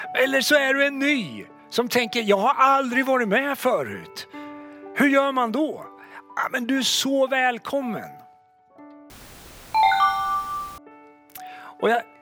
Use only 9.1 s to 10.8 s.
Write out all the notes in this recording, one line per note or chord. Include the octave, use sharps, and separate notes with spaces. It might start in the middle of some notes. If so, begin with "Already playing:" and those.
A5
G5
F#6
D6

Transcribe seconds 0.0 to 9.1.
Eller så är du en ny som tänker, jag har aldrig varit med förut. Hur gör man då? Ja men du är så välkommen.